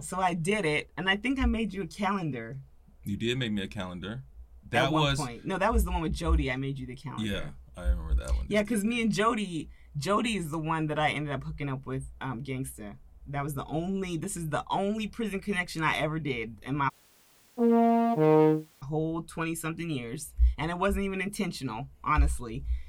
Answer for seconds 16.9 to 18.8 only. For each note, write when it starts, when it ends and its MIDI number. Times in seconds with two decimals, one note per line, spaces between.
17.59 18.15 58
18.16 18.54 51